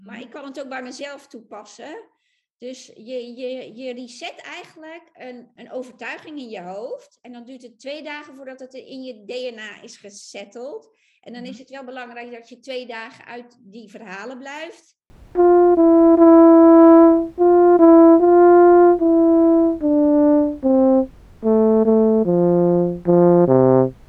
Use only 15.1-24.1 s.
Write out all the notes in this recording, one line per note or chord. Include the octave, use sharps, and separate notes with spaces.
F4
E4
E4
F4
E4
F4
E4
D4
C4
A3
A3
F3
F3
C3